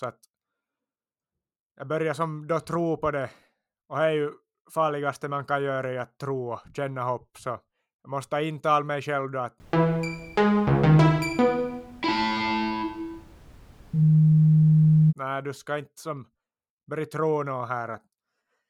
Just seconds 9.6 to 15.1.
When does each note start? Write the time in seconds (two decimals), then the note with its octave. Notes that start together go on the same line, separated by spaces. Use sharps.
9.73 E3
10.03 D7
10.37 G#3
10.67 C#2
10.84 D#3
10.99 E4
11.22 D7
11.39 B3
12.04 E4 A5
13.93 D#3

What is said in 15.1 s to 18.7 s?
nej, du ska inte som börja tro något här. Att